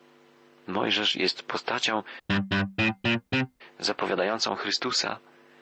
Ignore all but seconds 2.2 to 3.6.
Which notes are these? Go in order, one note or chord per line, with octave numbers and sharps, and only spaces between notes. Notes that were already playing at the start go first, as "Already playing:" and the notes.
G2
G2
A2
A#2
C3